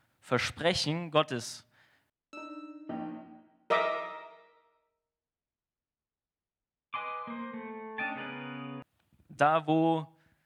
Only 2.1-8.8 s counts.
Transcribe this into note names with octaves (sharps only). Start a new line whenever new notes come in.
D4 D#4 E6
A#1 A#2 D#4 G5 A#5
A#4 D#5 E5 D6
B4 D#5 G#5 C6 D6
A#3 C5
A3
C#4 D4 D#5 G5 A5
C#3 B3 G#4 A#4 B4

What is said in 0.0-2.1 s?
Versprechen Gottes,